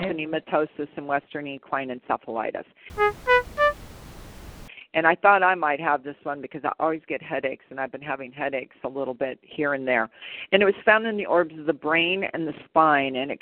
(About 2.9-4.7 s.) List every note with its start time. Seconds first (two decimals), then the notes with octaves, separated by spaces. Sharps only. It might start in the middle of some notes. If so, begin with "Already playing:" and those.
2.98 G#4
3.28 B4
3.59 D5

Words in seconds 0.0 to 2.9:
treponematosis and Western equine encephalitis.